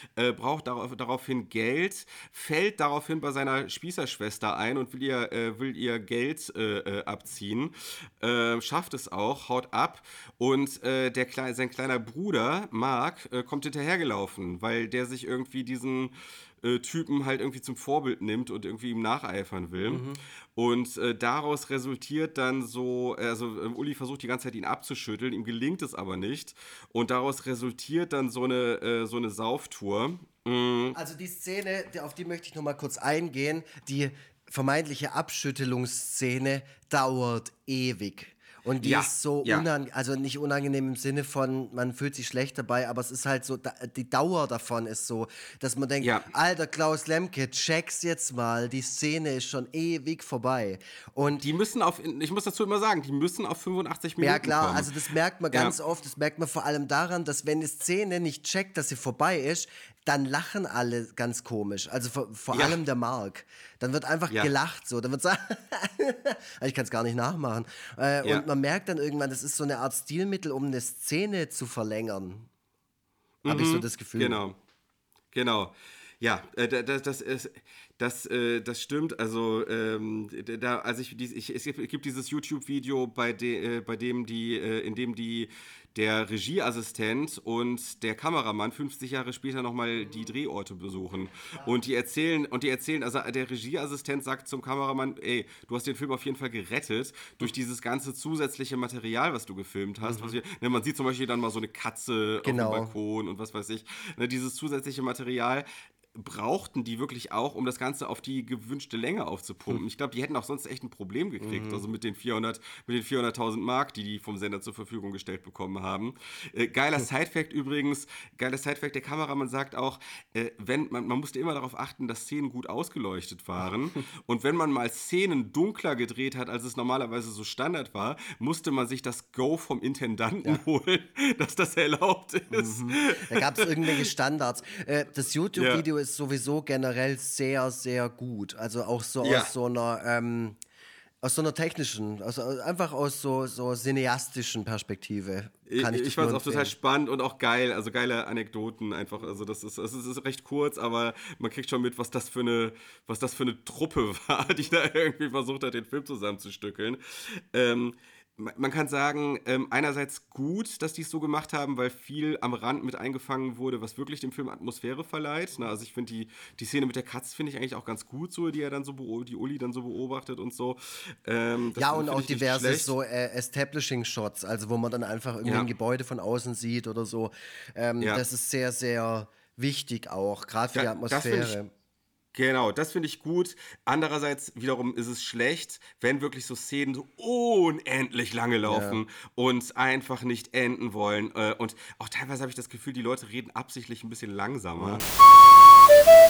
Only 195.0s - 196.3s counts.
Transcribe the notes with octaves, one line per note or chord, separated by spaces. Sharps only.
C#6
D5
E5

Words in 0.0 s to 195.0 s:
äh, braucht darauf, daraufhin Geld, fällt daraufhin bei seiner Spießerschwester ein und will ihr, äh, will ihr Geld äh, äh, abziehen äh, schafft es auch, haut ab und äh, der Kle sein kleiner Bruder Mark äh, kommt hinterhergelaufen, weil der sich irgendwie diesen äh, Typen halt irgendwie zum Vorbild nimmt und irgendwie ihm nacheifern will. Mhm. Und äh, daraus resultiert dann so, also äh, Uli versucht die ganze Zeit ihn abzuschütteln, ihm gelingt es aber nicht. Und daraus resultiert dann so eine, äh, so eine Sauftour. Mhm. Also die Szene, auf die möchte ich nochmal kurz eingehen, die vermeintliche Abschüttelungsszene dauert ewig. Und die ja, ist so ja. unangenehm, also nicht unangenehm im Sinne von, man fühlt sich schlecht dabei, aber es ist halt so, die Dauer davon ist so, dass man denkt, ja. alter Klaus Lemke, check's jetzt mal, die Szene ist schon ewig vorbei. Und die müssen auf, ich muss dazu immer sagen, die müssen auf 85 Minuten Ja klar, kommen. also das merkt man ganz oft, das merkt man vor allem daran, dass wenn die Szene nicht checkt, dass sie vorbei ist, dann lachen alle ganz komisch. Also vor, vor allem der Mark. Dann wird einfach gelacht so. Dann wird sagen, ich kann es gar nicht nachmachen. Äh. Und man merkt dann irgendwann, das ist so eine Art Stilmittel, um eine Szene zu verlängern. Mhm. Habe ich so das Gefühl. Genau. Genau. Ja, äh, das, das, ist, das, äh, das stimmt. Also, ähm, da, also ich, ich, es gibt dieses YouTube-Video, bei, de, äh, bei dem die, äh, in dem die der Regieassistent und der Kameramann 50 Jahre später nochmal die Drehorte besuchen. Und die erzählen, und die erzählen, also der Regieassistent sagt zum Kameramann, ey, du hast den Film auf jeden Fall gerettet durch dieses ganze zusätzliche Material, was du gefilmt hast. Mhm. Wir, ne, man sieht zum Beispiel dann mal so eine Katze genau. auf dem Balkon und was weiß ich. Ne, dieses zusätzliche Material brauchten die wirklich auch, um das Ganze auf die gewünschte Länge aufzupumpen. Hm. Ich glaube, die hätten auch sonst echt ein Problem gekriegt, mhm. also mit den 400, mit den 400.000 Mark, die die vom Sender zur Verfügung gestellt bekommen haben. Äh, geiler. Sidefact übrigens, geiler Sidefact, der Kameramann sagt auch, äh, wenn man, man musste immer darauf achten, dass Szenen gut ausgeleuchtet waren und wenn man mal Szenen dunkler gedreht hat, als es normalerweise so Standard war, musste man sich das Go vom Intendanten ja. holen, dass das erlaubt ist. Mhm. Da gab es irgendwelche Standards. Äh, das YouTube-Video ist sowieso generell sehr, sehr gut. Also auch so ja. aus so einer, ähm, aus so einer technischen, also einfach aus so, so cineastischen Perspektive. Kann ich ich, ich fand es auch total spannend und auch geil, also geile Anekdoten einfach. Also das ist, das ist recht kurz, aber man kriegt schon mit, was das für eine, was das für eine Truppe war, die da irgendwie versucht hat, den Film zusammenzustückeln. Ähm, man kann sagen, ähm, einerseits gut, dass die es so gemacht haben, weil viel am Rand mit eingefangen wurde, was wirklich dem Film Atmosphäre verleiht. Na, also ich finde die, die Szene mit der Katze finde ich eigentlich auch ganz gut so, die er dann so die Uli dann so beobachtet und so. Ähm, ja, und auch diverse so äh, Establishing-Shots, also wo man dann einfach irgendwie ja. ein Gebäude von außen sieht oder so. Ähm, ja. Das ist sehr, sehr wichtig auch, gerade für ja, die Atmosphäre. Genau, das finde ich gut. Andererseits wiederum ist es schlecht, wenn wirklich so Szenen so unendlich lange laufen ja. und einfach nicht enden wollen. Äh, und auch teilweise habe ich das Gefühl, die Leute reden absichtlich ein bisschen langsamer,